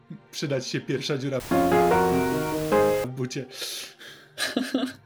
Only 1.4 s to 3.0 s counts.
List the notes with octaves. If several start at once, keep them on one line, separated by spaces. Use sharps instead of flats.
F2 C#4 F4
F2 F4 G#4
F2 F#4 A#4
C3
D#3
D#3
G#2 G#4 C5